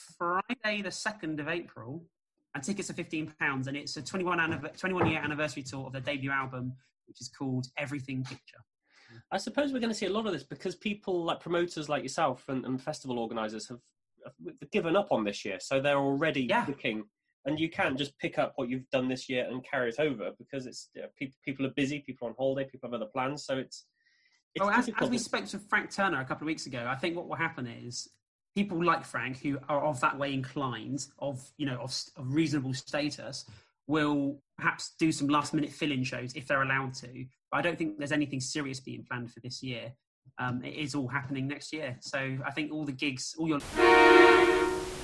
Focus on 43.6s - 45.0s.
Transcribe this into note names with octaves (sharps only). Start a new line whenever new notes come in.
D#4 F4 F#4 A#4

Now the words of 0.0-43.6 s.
Friday the second of April, and tickets are fifteen pounds, and it's a 21 anniv- 21 year anniversary tour of their debut album, which is called Everything Picture. I suppose we're going to see a lot of this because people like promoters like yourself and, and festival organisers have, have given up on this year, so they're already Yeah. looking. And you can't just pick up what you've done this year and carry it over because it's you know, people people are busy, people are on holiday, people have other plans, so it's. it's Oh, as, as we spoke to Frank Turner a couple of weeks ago, I think what will happen is people like Frank, who are of that way inclined, of you know, of, of reasonable status, will perhaps do some last minute fill-in shows if they're allowed to. But I don't think there's anything serious being planned for this year. Um, it is all happening next year, so I think all the gigs, all your